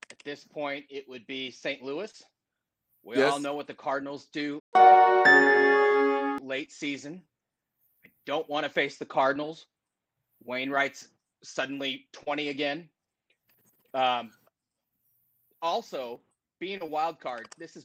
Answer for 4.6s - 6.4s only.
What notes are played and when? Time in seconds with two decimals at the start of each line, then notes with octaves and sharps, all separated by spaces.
4.75 F#4 A#4 D5 F#5
5.25 C#4 G#4 A6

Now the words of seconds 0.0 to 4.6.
at this point, it would be St. Louis. We yes. all know what the Cardinals do